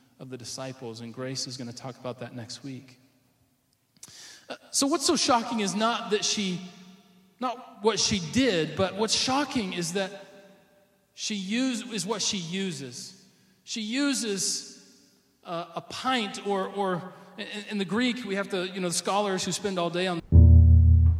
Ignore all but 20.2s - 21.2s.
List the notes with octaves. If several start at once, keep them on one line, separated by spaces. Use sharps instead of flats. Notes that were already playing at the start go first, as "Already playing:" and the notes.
E2 A#2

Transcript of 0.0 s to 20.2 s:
of the disciples. And Grace is going to talk about that next week. Uh, so, what's so shocking is not that she, not what she did, but what's shocking is that she used, is what she uses. She uses uh, a pint or, or in, the Greek, we have to, you know, the scholars who spend all day on